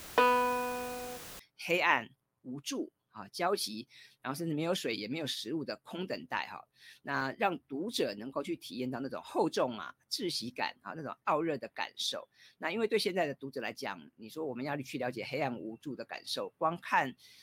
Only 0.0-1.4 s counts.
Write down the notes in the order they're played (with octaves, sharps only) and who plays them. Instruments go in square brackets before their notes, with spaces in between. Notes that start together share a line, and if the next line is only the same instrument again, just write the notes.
[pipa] B3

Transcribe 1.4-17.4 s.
黑暗、无助。啊焦急，然后甚至没有水也没有食物的空等待哈。那让读者能够去体验到那种厚重啊、窒息感啊、那种傲热的感受。那因为对现在的读者来讲，你说我们要去了解黑暗无助的感受，光看。